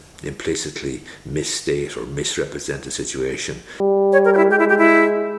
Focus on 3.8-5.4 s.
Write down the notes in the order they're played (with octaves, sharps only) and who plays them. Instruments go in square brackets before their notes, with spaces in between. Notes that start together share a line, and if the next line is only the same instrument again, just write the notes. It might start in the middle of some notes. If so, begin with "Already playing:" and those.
Already playing: [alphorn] G3
[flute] C#5
A#4
G4
E4
[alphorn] G#3 [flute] G4
[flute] E4
G4
E4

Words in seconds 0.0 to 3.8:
implicitly misstate or misrepresent the situation.